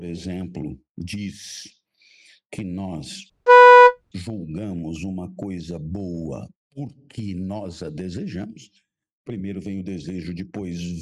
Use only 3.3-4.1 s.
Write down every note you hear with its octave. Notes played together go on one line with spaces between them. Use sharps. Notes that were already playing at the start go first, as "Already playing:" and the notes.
B4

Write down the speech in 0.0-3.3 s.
exemplo, diz que nós